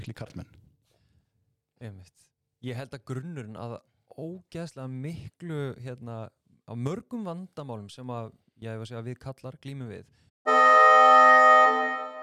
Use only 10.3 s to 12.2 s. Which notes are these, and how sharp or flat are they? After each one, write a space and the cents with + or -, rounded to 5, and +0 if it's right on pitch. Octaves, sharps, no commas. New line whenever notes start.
C4 -25 A4 +10 D#5 +0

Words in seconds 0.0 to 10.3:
miklu Einmitt. Ég held að grunnurinn að ógeðslega miklu hérna, á mörgum vandamálum sem að, að segja, við kallar glímum við,